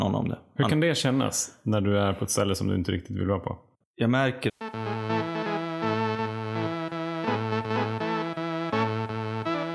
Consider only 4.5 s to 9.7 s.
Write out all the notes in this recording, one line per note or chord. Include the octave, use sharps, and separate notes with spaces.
A3
A2
G#3
E3 A3
A3
E3 G#3
A2 A3
A2
E3
E3
A3
A2 G#3 B3
A3
A2
A3
G#3 B3
E3 A3
E3
A2 A3 C#4
A2
E3 E4
D4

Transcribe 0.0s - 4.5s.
någon om det. Hur kan det kännas när du är på ett ställe som du inte riktigt vill vara på? Jag märker